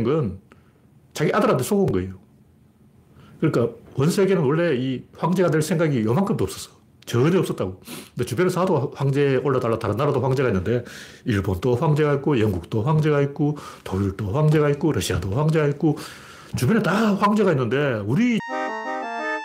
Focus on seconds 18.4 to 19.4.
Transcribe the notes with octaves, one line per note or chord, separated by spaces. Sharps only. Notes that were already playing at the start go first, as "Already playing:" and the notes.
Already playing: A#5
C4 D#4 G4
A3
C4 D#4 G4
A#3 A5
D#4 A4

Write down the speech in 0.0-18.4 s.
건 자기 아들한테 속은 거예요. 그러니까 원세계는 원래 이 황제가 될 생각이 요만큼도 없었어. 전혀 없었다고. 근데 주변에서 하도 황제 올라달라 다른 나라도 황제가 있는데 일본도 황제가 있고 영국도 황제가 있고 독일도 황제가 있고 러시아도 황제가 있고 주변에 다 황제가 있는데 우리